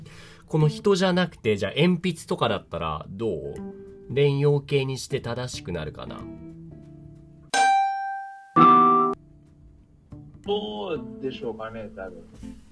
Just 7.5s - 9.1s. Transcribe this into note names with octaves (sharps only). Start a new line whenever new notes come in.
G5
B3 E4 G4 D6 E6